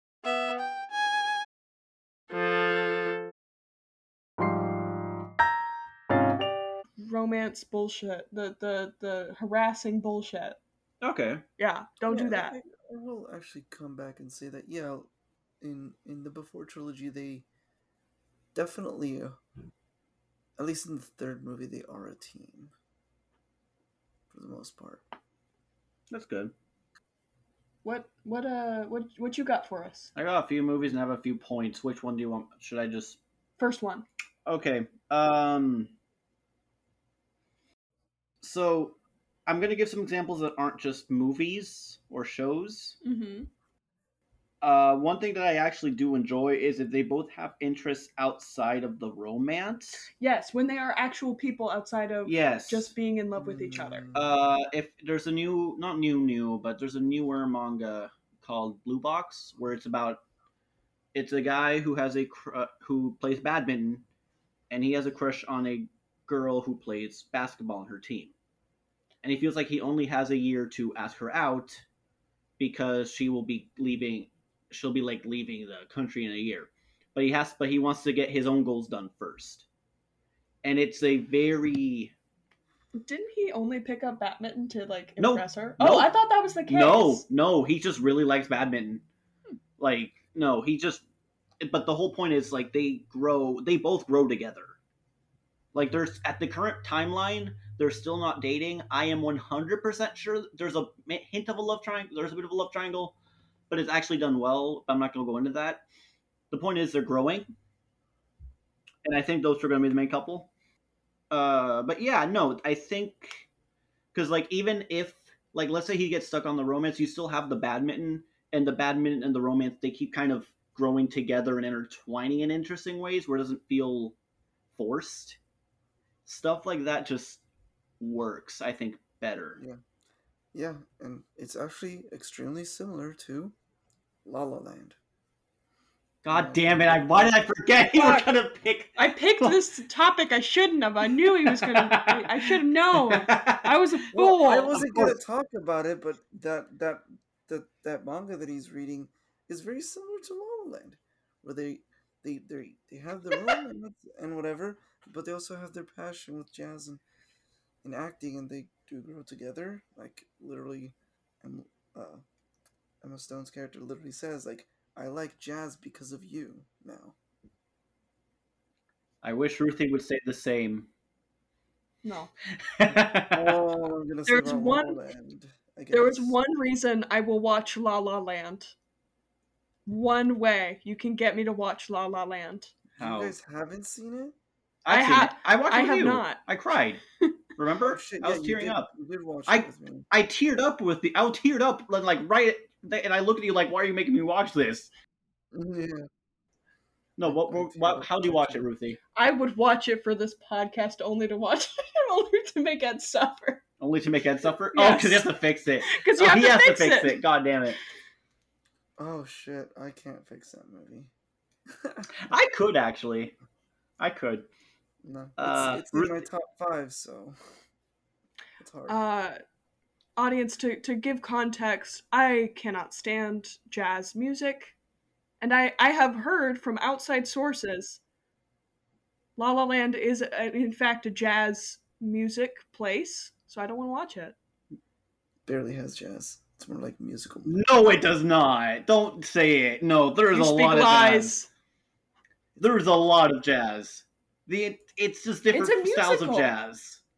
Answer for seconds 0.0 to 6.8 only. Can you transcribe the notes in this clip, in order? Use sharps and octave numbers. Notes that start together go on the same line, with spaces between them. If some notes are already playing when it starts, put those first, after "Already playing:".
B3 E5
G5
G#5
F3 A4
G#2 F3 G3 C6 C7
A#5 E6 G6 G#6 A#6
G#2 C3 C#4 F4 F5 A6
G4 D5 F7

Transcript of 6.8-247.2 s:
romance bullshit the the the harassing bullshit okay. yeah don't do that I, I will actually come back and say that yeah, in in the before trilogy they definitely, uh, at least in the third movie, they are a team for the most part. That's good. what what uh what what you got for us I got a few movies and I have a few points. Which one do you want? Should I just? first one Okay. Um. So, I'm gonna give some examples that aren't just movies or shows. mm-hmm Uh, one thing that I actually do enjoy is if they both have interests outside of the romance. Yes, when they are actual people outside of Yes. just being in love with each Mm. other. Uh, if there's a new, not new, new, but there's a newer manga called Blue Box where it's about, it's a guy who has a cr- who plays badminton, and he has a crush on a girl who plays basketball on her team, and he feels like he only has a year to ask her out because she will be leaving, she'll be like leaving the country in a year, but he has, but he wants to get his own goals done first, and it's a very Didn't he only pick up badminton to like No. impress her? No. Oh, I thought that was the case. No, no, he just really likes badminton. Like, no, he just. But the whole point is, like, they grow. They both grow together. Like, there's at the current timeline, they're still not dating. I am 100% sure there's a hint of a love triangle. There's a bit of a love triangle, but it's actually done well. I'm not going to go into that. The point is, they're growing, and I think those are going to be the main couple. Uh, but yeah, no, I think because like even if like let's say he gets stuck on the romance, you still have the badminton and the badminton and the romance. They keep kind of growing together and intertwining in interesting ways where it doesn't feel forced. Stuff like that just works, I think, better. Yeah. Yeah, and it's actually extremely similar to La La Land. God damn it! I, why did I forget you were gonna pick? I picked this topic. I shouldn't have. I knew he was gonna. I should have known. I was a fool. Well, I wasn't gonna talk about it, but that that that that manga that he's reading is very similar to La La Land, where they they they they have their romance and whatever, but they also have their passion with jazz and, and acting, and they do grow together. Like literally, Em- uh, Emma Stone's character literally says like, "I like jazz because of you now." I wish Ruthie would say the same. no. Oh, I'm gonna say There's La La one- Land. I There was one reason I will watch La La Land. One way you can get me to watch La La Land. How? You guys haven't seen it? I've I seen ha- it. I watched I have you. not. I cried. Remember? Oh, shit, I was yeah, tearing did- up. You did watch I- it with me. I teared up with the. I teared up like, like right, at- and I looked at you like, "Why are you making me watch this?" Yeah. No, what? What, what how do you watch it, Ruthie? I would watch it for this podcast only to watch it, only to make Ed suffer. Only to make Ed suffer? Oh, because you have to fix it. Because oh, he to, has fix to fix it. it. God damn it! Oh shit! I can't fix that movie. I could actually. I could. No, it's, Uh, it's in Ruth- my top five, so it's hard. Uh, audience, to, to give context, I cannot stand jazz music. And I, I have heard from outside sources La La Land is, uh, in fact, a jazz music place, so I don't want to watch it. Barely has jazz. It's more like musical. No, it does not. Don't say it. No, there's you a speak lot of jazz. There's a lot of jazz. The it's just different It's styles of jazz.